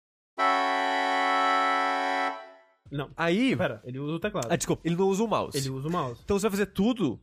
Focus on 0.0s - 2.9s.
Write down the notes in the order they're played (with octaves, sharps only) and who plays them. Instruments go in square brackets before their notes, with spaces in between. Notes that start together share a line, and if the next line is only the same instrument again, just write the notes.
[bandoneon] C#4 F#4 A4 E5 G5 B5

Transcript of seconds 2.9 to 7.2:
Não. Aí. Pera, ele usa o teclado. Ah, desculpa, ele não usa o mouse. Ele usa o mouse. Então você vai fazer tudo.